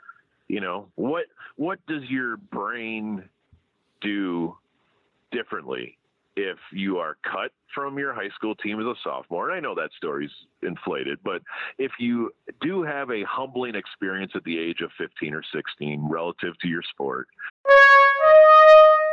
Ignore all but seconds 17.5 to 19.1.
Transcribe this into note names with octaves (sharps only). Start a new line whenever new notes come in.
C#5
D#5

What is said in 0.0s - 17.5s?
you know, what what does your brain do differently if you are cut from your high school team as a sophomore? And I know that story's inflated, but if you do have a humbling experience at the age of 15 or 16 relative to your sport,